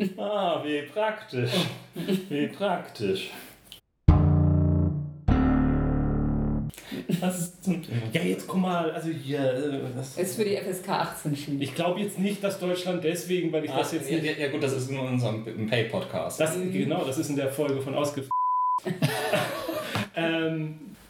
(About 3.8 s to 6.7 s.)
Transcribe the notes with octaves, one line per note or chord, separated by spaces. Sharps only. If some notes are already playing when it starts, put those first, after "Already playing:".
F2 D3
D1 D2 C4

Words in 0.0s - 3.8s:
Ah, wie praktisch. Wie praktisch.